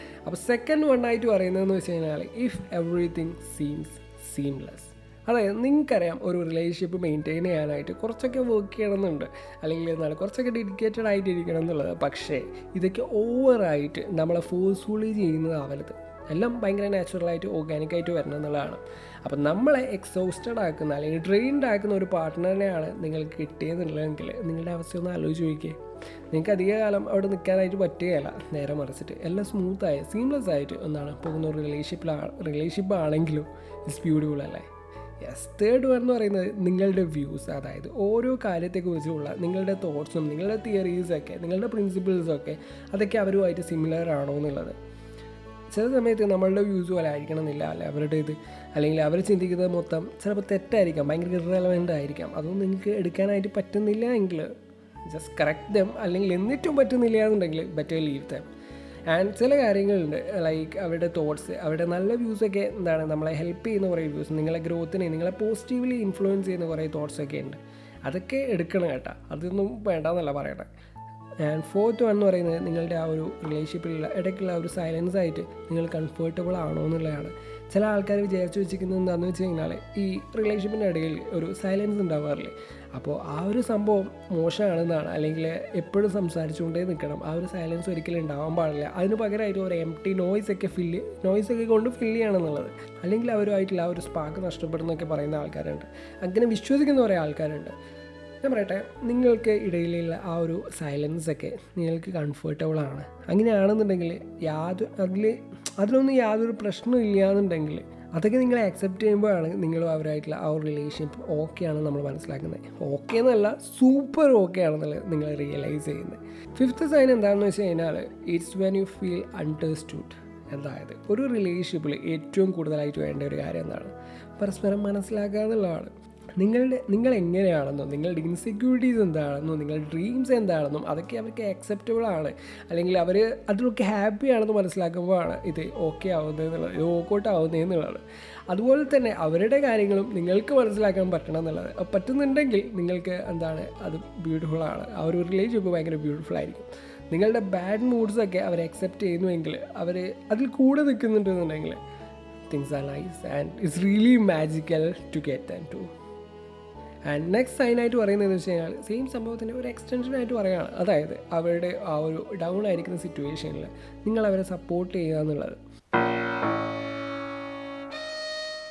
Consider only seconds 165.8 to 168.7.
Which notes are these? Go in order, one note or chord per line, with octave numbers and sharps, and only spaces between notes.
A#1 C#4
A1
D#5